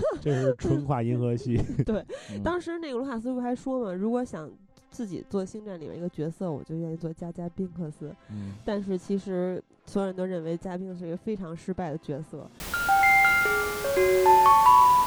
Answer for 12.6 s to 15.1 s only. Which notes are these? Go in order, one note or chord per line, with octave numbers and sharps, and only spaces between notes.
F6
G5
C7
F6
G#4
C#5
F#4
A5
C#6
B5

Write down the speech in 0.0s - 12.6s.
对，这是纯化银河系。对当时那个卢卡斯不还说嘛，如果想自己做星战里面一个角色，我就愿意做加加宾克斯。嗯但是其实所有人都认为加宾是一个非常失败的角色。